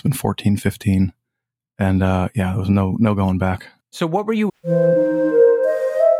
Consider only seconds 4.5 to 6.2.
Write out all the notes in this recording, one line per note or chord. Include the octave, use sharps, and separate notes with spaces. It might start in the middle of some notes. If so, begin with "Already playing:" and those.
E3 C5
D#4
A#4
D#5
E5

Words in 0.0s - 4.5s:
have been 14, 15. And uh, yeah, there was no, no going back. So, what were you